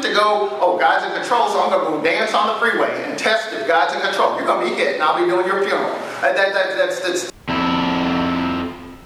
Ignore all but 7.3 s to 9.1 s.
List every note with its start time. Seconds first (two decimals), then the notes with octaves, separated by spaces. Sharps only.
7.49 F2 E4